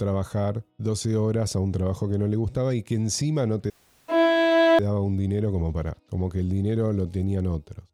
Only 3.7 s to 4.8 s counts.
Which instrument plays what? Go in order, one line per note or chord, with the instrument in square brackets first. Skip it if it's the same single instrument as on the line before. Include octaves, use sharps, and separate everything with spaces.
[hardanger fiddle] E4